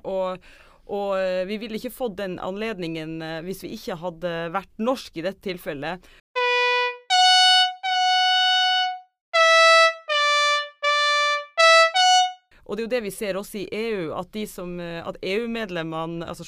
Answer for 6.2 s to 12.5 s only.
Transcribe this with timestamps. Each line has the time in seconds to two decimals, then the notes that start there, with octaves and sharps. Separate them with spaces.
6.36 B4
7.11 F#5
7.85 F#5
9.34 E5
10.09 D5
10.84 D5
11.58 E5
11.95 F#5